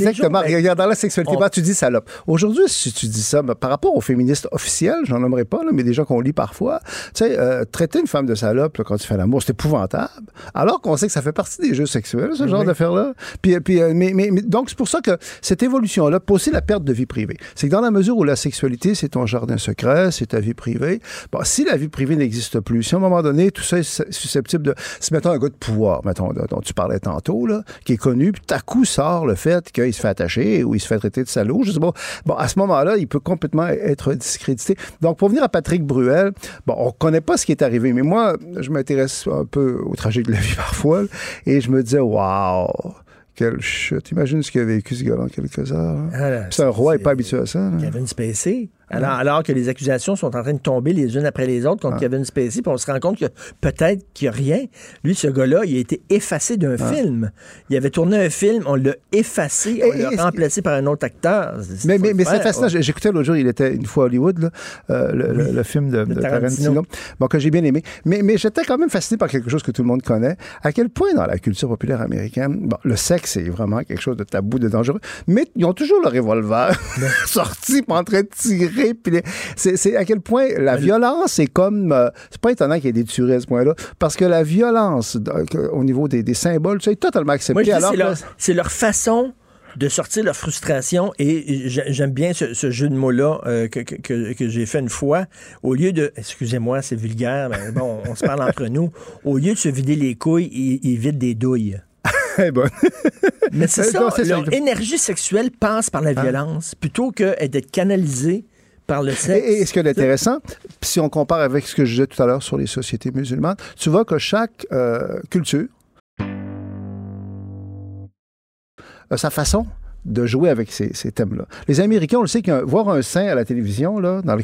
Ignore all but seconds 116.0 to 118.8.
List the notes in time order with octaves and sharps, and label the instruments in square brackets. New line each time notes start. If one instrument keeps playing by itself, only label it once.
[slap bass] G2 G3 B3 D4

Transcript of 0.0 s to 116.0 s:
jours. Exactement. Ben, Regarde, dans la sexualité, on- tu dis salope. Aujourd'hui, si tu dis ça, ben, par rapport aux féministes officiels, j'en nommerai pas, là, mais des gens qu'on lit parfois, tu sais, euh, traiter une femme de salope là, quand tu fais l'amour, c'est épouvantable. Alors qu'on sait que ça fait partie des jeux sexuels, ce genre Oui. d'affaires-là. Puis, puis, euh, mais, mais, mais- donc, c'est pour ça que cette évolution-là, aussi la perte de vie privée. C'est que dans la mesure où la sexualité, c'est ton jardin secret, c'est ta vie privée, bon, si la vie privée n'existe plus, si à un moment donné, tout ça est su- susceptible de... Si, mettons, un gars de pouvoir, mettons, dont tu parlais tantôt, là, qui est connu, puis tout à coup sort le fait qu'il se fait attacher ou il se fait traiter de salaud, je sais pas. Bon, à ce moment-là, il peut complètement être discrédité. Donc, pour venir à Patrick Bruel, bon, on connaît pas ce qui est arrivé, mais moi, je m'intéresse un peu au trajet de la vie parfois, et je me disais, waouh, quelle chute. Imagine ce qu'il a vécu, ce gars-là, en quelques heures. hein. Ah, c'est un roi, il c'est- n'est pas habitué à ça. Kevin Spacey. Alors, alors que les accusations sont en train de tomber les unes après les autres contre Kevin Spacey, puis on se rend compte que peut-être qu'il n'y a rien. Lui, ce gars-là, il a été effacé d'un film. Il avait tourné un film, on l'a effacé, on Et- l'a remplacé par un autre acteur. Mais, mais, mais c'est fascinant. J'écoutais l'autre jour, il était une fois à Hollywood, là, euh, le, le- le film de, de Tarantino. Tarantino, bon, que j'ai bien aimé. Mais, mais j'étais quand même fasciné par quelque chose que tout le monde connaît. À quel point dans la culture populaire américaine, bon, le sexe est vraiment quelque chose de tabou, de dangereux, mais ils ont toujours le revolver sorti, puis en train de tirer. Puis c'est c'est à quel point la violence est comme... euh, c'est pas étonnant qu'il y ait des tueries à ce point-là, parce que la violence au niveau des, des symboles, c'est totalement accepté. C'est leur, c'est leur façon de sortir leur frustration et j'ai- j'aime bien ce, ce jeu de mots-là euh, que, que- que- que j'ai fait une fois. Au lieu de, excusez-moi, c'est vulgaire, mais bon, on se parle entre nous. Au lieu de se vider les couilles, ils, ils vident des douilles. Eh ben, Mais c'est ça, non, c'est ça. leur énergie sexuelle passe par la violence plutôt que d'être canalisée par le sexe. Et, et ce qui est intéressant, si on compare avec ce que je disais tout à l'heure sur les sociétés musulmanes, tu vois que chaque euh, culture